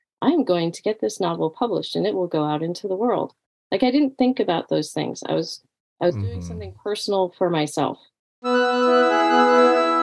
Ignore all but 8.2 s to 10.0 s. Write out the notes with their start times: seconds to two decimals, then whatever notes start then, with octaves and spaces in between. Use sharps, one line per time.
8.44 B3 E6
8.54 F#6
8.63 B3 E6
8.73 F#6
8.82 E6
8.87 E4 F#6
9.02 E6
9.09 G#4 F#6
9.19 E6
9.30 B3 F#6
9.39 E6
9.48 E4 F#6
9.57 E6
9.75 E4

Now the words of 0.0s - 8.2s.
I'm going to get this novel published and it will go out into the world. Like I didn't think about those things. I was I was doing Mhm. something personal for myself